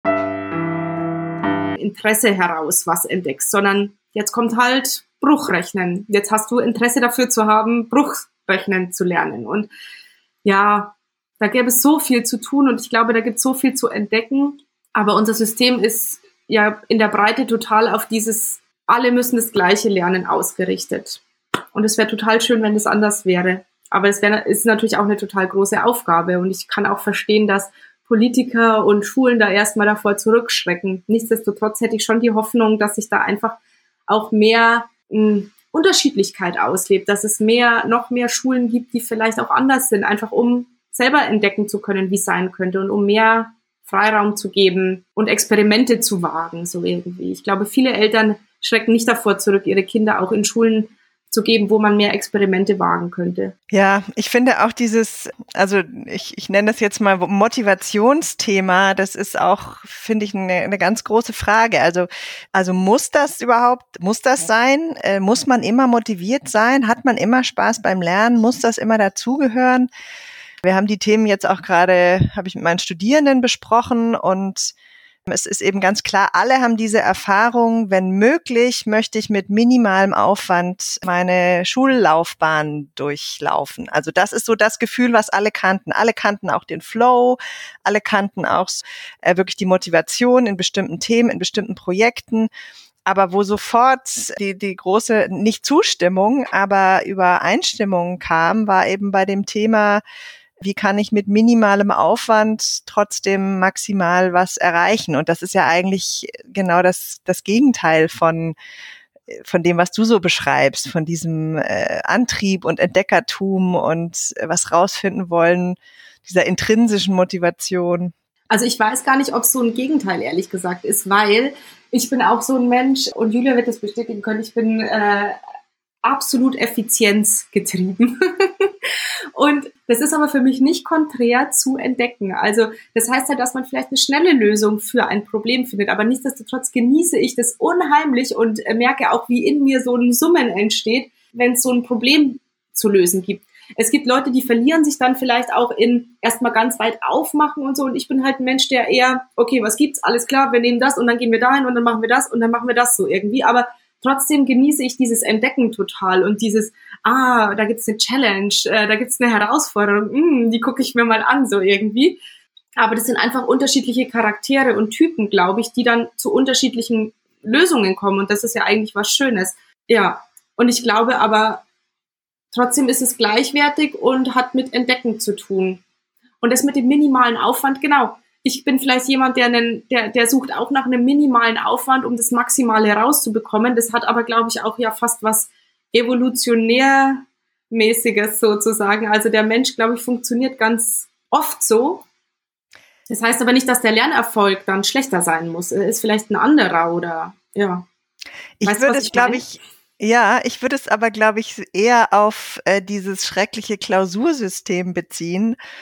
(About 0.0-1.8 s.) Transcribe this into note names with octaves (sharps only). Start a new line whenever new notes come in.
G2 E5
E3
E3
G2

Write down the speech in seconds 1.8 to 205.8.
Interesse heraus was entdeckst, sondern jetzt kommt halt Bruchrechnen. Jetzt hast du Interesse dafür zu haben, Bruchrechnen zu lernen. Und ja, da gäbe es so viel zu tun und ich glaube, da gibt es so viel zu entdecken. Aber unser System ist ja in der Breite total auf dieses, alle müssen das Gleiche lernen ausgerichtet. Und es wäre total schön, wenn es anders wäre. Aber es wäre, ist natürlich auch eine total große Aufgabe. Und ich kann auch verstehen, dass Politiker und Schulen da erstmal davor zurückschrecken. Nichtsdestotrotz hätte ich schon die Hoffnung, dass sich da einfach auch mehr mh, hm, Unterschiedlichkeit auslebt, dass es mehr, noch mehr Schulen gibt, die vielleicht auch anders sind, einfach um selber entdecken zu können, wie es sein könnte und um mehr Freiraum zu geben und Experimente zu wagen, so irgendwie. Ich glaube, viele Eltern schrecken nicht davor zurück, ihre Kinder auch in Schulen zu geben, wo man mehr Experimente wagen könnte. Ja, ich finde auch dieses, also ich, ich nenne das jetzt mal Motivationsthema, das ist auch, finde ich, eine, eine ganz große Frage. Also, also muss das überhaupt, muss das sein? Äh, muss man immer motiviert sein? Hat man immer Spaß beim Lernen? Muss das immer dazugehören? Wir haben die Themen jetzt auch gerade, habe ich mit meinen Studierenden besprochen und es ist eben ganz klar, alle haben diese Erfahrung, wenn möglich, möchte ich mit minimalem Aufwand meine Schullaufbahn durchlaufen. Also das ist so das Gefühl, was alle kannten. Alle kannten auch den Flow, alle kannten auch äh, wirklich die Motivation in bestimmten Themen, in bestimmten Projekten aber wo sofort die, die große, nicht Zustimmung, aber Übereinstimmung kam, war eben bei dem Thema wie kann ich mit minimalem Aufwand trotzdem maximal was erreichen? Und das ist ja eigentlich genau das, das Gegenteil von, von dem, was du so beschreibst, von diesem äh, Antrieb und Entdeckertum und äh, was rausfinden wollen, dieser intrinsischen Motivation. Also ich weiß gar nicht, ob es so ein Gegenteil ehrlich gesagt ist, weil ich bin auch so ein Mensch und Julia wird das bestätigen können. Ich bin äh, absolut effizienzgetrieben. und das ist aber für mich nicht konträr zu entdecken. Also das heißt halt, dass man vielleicht eine schnelle Lösung für ein Problem findet, aber nichtsdestotrotz genieße ich das unheimlich und merke auch, wie in mir so ein Summen entsteht, wenn es so ein Problem zu lösen gibt. Es gibt Leute, die verlieren sich dann vielleicht auch in erstmal ganz weit aufmachen und so. Und ich bin halt ein Mensch, der eher, okay, was gibt's? Alles klar, wir nehmen das und dann gehen wir dahin und dann machen wir das und dann machen wir das so irgendwie. Aber trotzdem genieße ich dieses Entdecken total und dieses, ah, da gibt's eine Challenge, äh, da gibt's eine Herausforderung, mm, die gucke ich mir mal an, so irgendwie. Aber das sind einfach unterschiedliche Charaktere und Typen, glaube ich, die dann zu unterschiedlichen Lösungen kommen. Und das ist ja eigentlich was Schönes. Ja. Und ich glaube aber, trotzdem ist es gleichwertig und hat mit Entdecken zu tun. Und das mit dem minimalen Aufwand, genau. Ich bin vielleicht jemand, der, einen, der, der sucht auch nach einem minimalen Aufwand, um das Maximale rauszubekommen. Das hat aber, glaube ich, auch ja fast was evolutionärmäßiges sozusagen. Also der Mensch, glaube ich, funktioniert ganz oft so, das heißt aber nicht, dass der Lernerfolg dann schlechter sein muss. Er ist vielleicht ein anderer oder ja. Ich weißt würde es, glaube ich, ja, ich würde es aber, glaube ich, eher auf äh, dieses schreckliche Klausursystem beziehen.